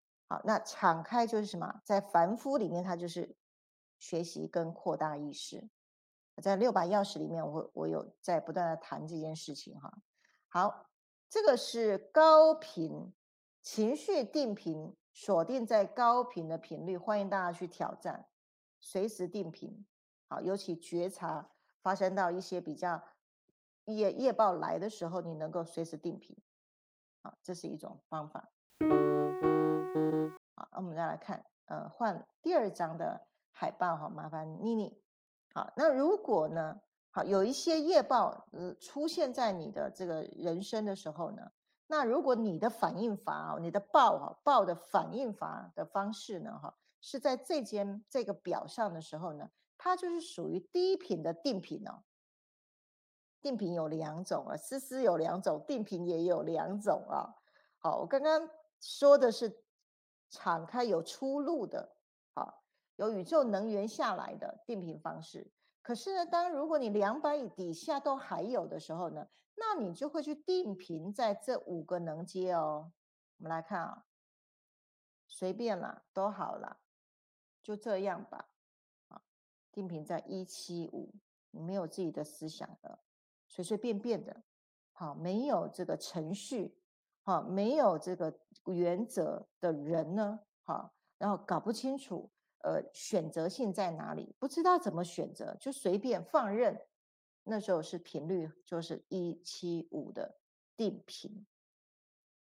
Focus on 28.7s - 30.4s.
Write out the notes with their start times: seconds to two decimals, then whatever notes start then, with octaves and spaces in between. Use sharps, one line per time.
28.81 D#4
28.90 D3 F#4
29.42 D#3 F#4
29.95 D#3
30.12 D#3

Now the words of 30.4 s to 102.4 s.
好，那我们再来看，呃，换第二张的海报，哈，麻烦妮妮。好，那如果呢，好，有一些夜报呃出现在你的这个人生的时候呢，那如果你的反应法，你的报哈报的反应法的方式呢，哈，是在这间这个表上的时候呢？它就是属于低频的定频哦，定频有两种啊，思思有两种，定频也有两种啊。好，我刚刚说的是敞开有出路的，好，有宇宙能源下来的定频方式。可是呢，当如果你两百以底下都还有的时候呢，那你就会去定频在这五个能阶哦。我们来看啊，随便啦，都好了，就这样吧。定频在一七五，你没有自己的思想的，随随便便的，好，没有这个程序，好，没有这个原则的人呢，好，然后搞不清楚。呃，选择性在哪里？不知道怎么选择，就随便放任。那时候是频率，就是一七五的定频。